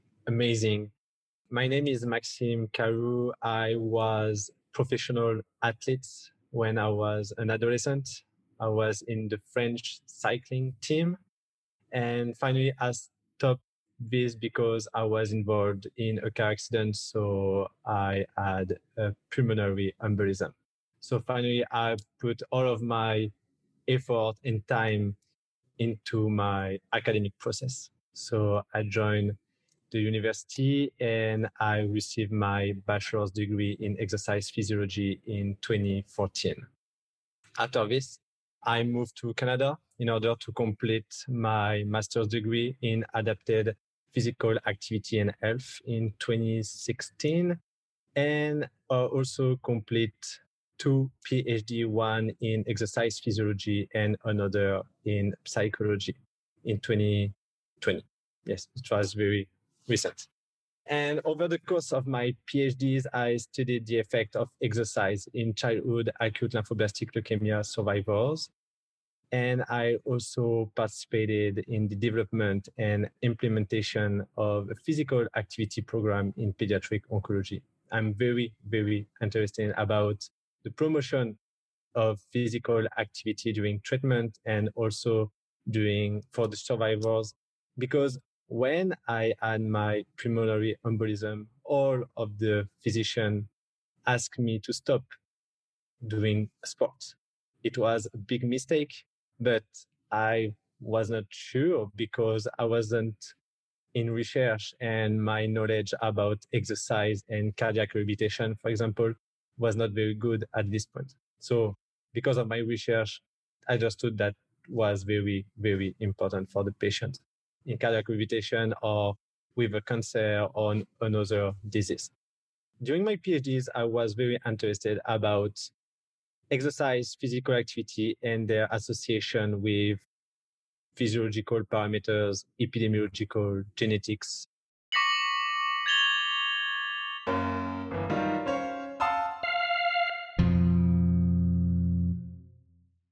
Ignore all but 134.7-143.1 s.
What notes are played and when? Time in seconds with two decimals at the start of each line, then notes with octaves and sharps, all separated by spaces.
134.92 C#6 D6 A#6 B6 C#7 F#7
135.86 G#6 A6 F7 G7
137.27 F#2 A#3 C#4
137.91 G1 E3
138.10 D#3 F#3 G3 D#4 F4
138.46 C#4 C5 C#5 F5
139.00 F5 F#5 A5 C6 D#6 E6
139.43 F5
140.39 F2 B2 F3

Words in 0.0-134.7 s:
amazing. My name is Maxime Caru. I was professional athlete when I was an adolescent. I was in the French cycling team. And finally, I stopped this because I was involved in a car accident. So I had a pulmonary embolism. So finally, I put all of my effort and time into my academic process. So I joined the university and I received my bachelor's degree in exercise physiology in 2014. After this, I moved to Canada in order to complete my master's degree in adapted physical activity and health in 2016 and uh, also complete two PhD, one in exercise physiology and another in psychology in 2020. Yes, it was very recent. And over the course of my PhDs, I studied the effect of exercise in childhood acute lymphoblastic leukemia survivors. And I also participated in the development and implementation of a physical activity program in pediatric oncology. I'm very, very interested about the promotion of physical activity during treatment and also doing for the survivors because when I had my pulmonary embolism, all of the physician asked me to stop doing sports. It was a big mistake, but I was not sure because I wasn't in research and my knowledge about exercise and cardiac rehabilitation, for example, was not very good at this point. So because of my research, I understood that was very, very important for the patient in cardiac rehabilitation or with a cancer or another disease. During my PhDs, I was very interested about exercise, physical activity, and their association with physiological parameters, epidemiological, genetics,